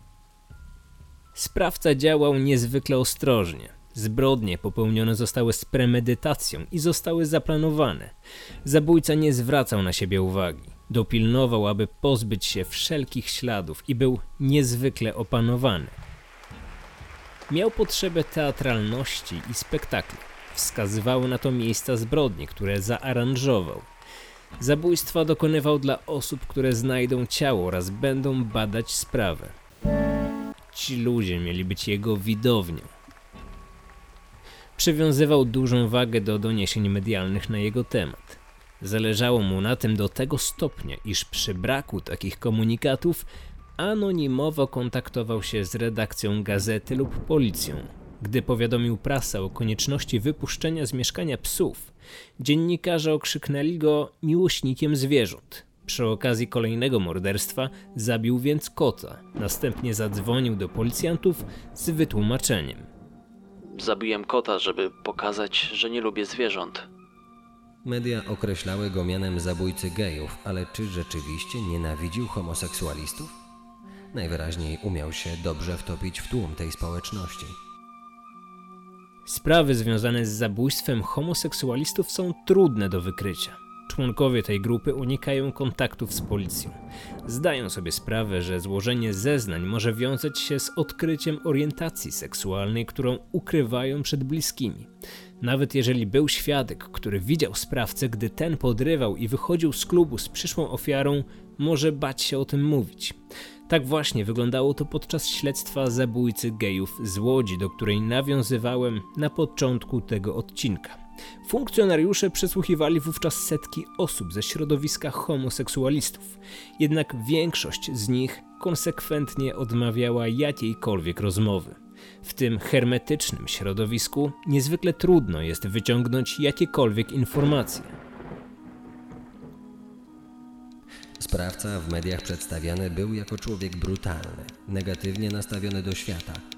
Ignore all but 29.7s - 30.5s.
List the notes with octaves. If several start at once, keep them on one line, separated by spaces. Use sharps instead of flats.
G#1 D#3 G#3 A3 C#4 D5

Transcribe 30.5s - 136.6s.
Ci ludzie mieli być jego widownią. Przywiązywał dużą wagę do doniesień medialnych na jego temat. Zależało mu na tym do tego stopnia, iż przy braku takich komunikatów anonimowo kontaktował się z redakcją gazety lub policją. Gdy powiadomił prasę o konieczności wypuszczenia z mieszkania psów, dziennikarze okrzyknęli go miłośnikiem zwierząt. Przy okazji kolejnego morderstwa zabił więc kota, następnie zadzwonił do policjantów z wytłumaczeniem. Zabiłem kota, żeby pokazać, że nie lubię zwierząt. Media określały go mianem zabójcy gejów, ale czy rzeczywiście nienawidził homoseksualistów? Najwyraźniej umiał się dobrze wtopić w tłum tej społeczności. Sprawy związane z zabójstwem homoseksualistów są trudne do wykrycia. Członkowie tej grupy unikają kontaktów z policją. Zdają sobie sprawę, że złożenie zeznań może wiązać się z odkryciem orientacji seksualnej, którą ukrywają przed bliskimi. Nawet jeżeli był świadek, który widział sprawcę, gdy ten podrywał i wychodził z klubu z przyszłą ofiarą, może bać się o tym mówić. Tak właśnie wyglądało to podczas śledztwa zabójcy gejów z Łodzi, do której nawiązywałem na początku tego odcinka. Funkcjonariusze przesłuchiwali wówczas setki osób ze środowiska homoseksualistów, jednak większość z nich konsekwentnie odmawiała jakiejkolwiek rozmowy. W tym hermetycznym środowisku niezwykle trudno jest wyciągnąć jakiekolwiek informacje. Sprawca w mediach przedstawiany był jako człowiek brutalny, negatywnie nastawiony do świata.